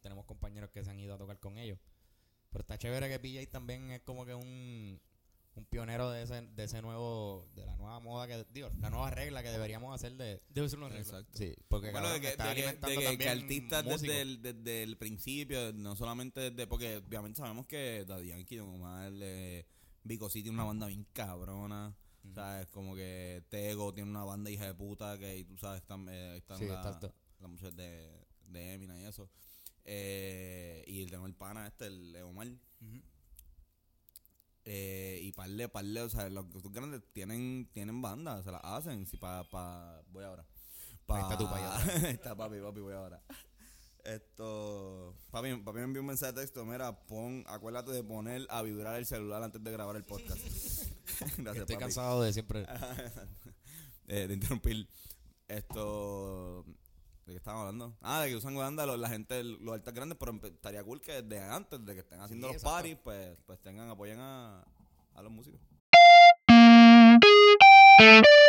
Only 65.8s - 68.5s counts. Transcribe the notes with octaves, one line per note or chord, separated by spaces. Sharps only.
F5
A#3
G#4
G5
A3
D5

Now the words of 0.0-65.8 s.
Tenemos compañeros que se han ido a tocar con ellos. Pero está chévere que PJ también es como que un, un pionero de ese, de ese nuevo, de la nueva moda que, digo, la nueva regla que deberíamos hacer de... Debe ser una regla. Exacto. Sí, porque Bueno, cabrón, de que, está de que- de alimentando que- que también artistas desde el, desde el principio, no solamente desde, porque obviamente sabemos que Daddy Yankee, Don Omar, eh, Vico sí tiene una banda bien cabrona, ¿sabes? Como que Tego tiene una banda hija de puta que y tú sabes, están, eh, están Sí, la, exacto. la mujer de, de Eminem y eso. Eh, y el tengo el pana este, el Omar. Eh, y parle, parle, o sea, los los grandes tienen, tienen bandas, se las hacen. Si pa, pa, voy ahora. Pa, Ahí está tu pa' allá. está papi, papi, voy ahora. Esto. Papi, papi me envió un mensaje de texto. Mira, pon, acuérdate de poner a vibrar el celular antes de grabar el podcast. Gracias, Estoy papi. cansado de siempre. Eh, de interrumpir. Esto. ¿De qué estábamos hablando? Ah, de que usan banda los- la gente, los altas grandes, pero estaría cool que desde antes de que estén haciendo Sí, los exacto. parties, pues, pues tengan, apoyen a, a los músicos.